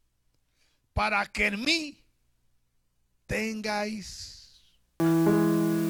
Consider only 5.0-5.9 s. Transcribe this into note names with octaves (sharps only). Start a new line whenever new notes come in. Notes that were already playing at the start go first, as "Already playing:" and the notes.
Already playing: E3
G#3